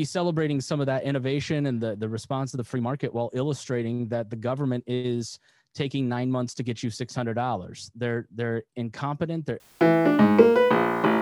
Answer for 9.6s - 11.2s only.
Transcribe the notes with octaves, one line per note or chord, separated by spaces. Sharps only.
E3
D4
G#2
A#3
B4
A#1
A1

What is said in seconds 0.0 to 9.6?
be celebrating some of that innovation and the, the response of the free market while illustrating that the government is taking nine months to get you $600 they're they're incompetent they're